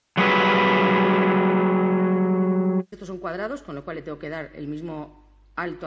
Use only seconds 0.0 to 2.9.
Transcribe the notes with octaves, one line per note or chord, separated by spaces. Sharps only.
F#3 G3 G#4 B4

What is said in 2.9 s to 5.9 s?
estos son cuadrados, con lo cual le tengo que dar el mismo alto